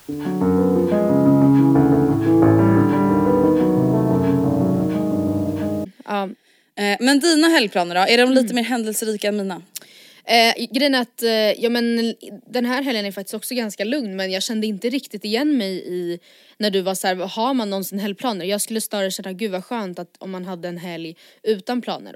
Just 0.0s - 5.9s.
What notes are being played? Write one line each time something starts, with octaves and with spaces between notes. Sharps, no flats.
D3
F#3
F#2
B3
F3
G#3
C#3
C#3
C#3
E3
D2
D2
A2
E3
A1
G3
D3
G3
D#2
B3
D#3
F#3
C3
A3
F#2
C#3
G#1
F#3
D#3
G#3
G2
G2
D#3
G#3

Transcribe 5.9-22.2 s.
Ja. Eh, men dina helgplaner då? Är de lite mer händelserika än mina? Eh, grejen är att, eh, ja men den här helgen är faktiskt också ganska lugn men jag kände inte riktigt igen mig i när du var såhär, har man någonsin helgplaner? Jag skulle snarare känna, gud vad skönt att om man hade en helg utan planer.